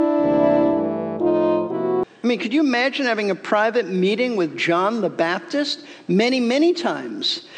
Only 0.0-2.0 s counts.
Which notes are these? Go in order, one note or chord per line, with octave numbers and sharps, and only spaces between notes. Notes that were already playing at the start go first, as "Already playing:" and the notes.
Already playing: D4 E4
D2 C3 E3 G3 A#3
G2 E3 A3
A2 F3 A3 D#4 F4
C3 F3 A#3 E4 F#4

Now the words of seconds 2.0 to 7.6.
I mean, could you imagine having a private meeting with John the Baptist many, many times?